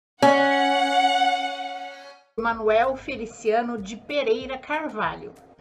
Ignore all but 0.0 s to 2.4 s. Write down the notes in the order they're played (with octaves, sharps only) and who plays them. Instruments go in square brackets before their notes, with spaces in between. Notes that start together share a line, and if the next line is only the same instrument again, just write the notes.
[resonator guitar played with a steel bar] C#4 [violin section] F#5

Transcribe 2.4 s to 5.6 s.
Manuel Feliciano de Pereira Carvalho.